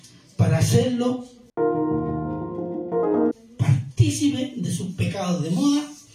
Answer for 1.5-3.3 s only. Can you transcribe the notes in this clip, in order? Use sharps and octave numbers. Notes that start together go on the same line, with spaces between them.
D#3 F4 A#4
D#3
D#2
D#2
G#2
F3
F3
F3
F3 F4 A#4
D#4 G#4
A#3 D#4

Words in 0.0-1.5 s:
para hacerlo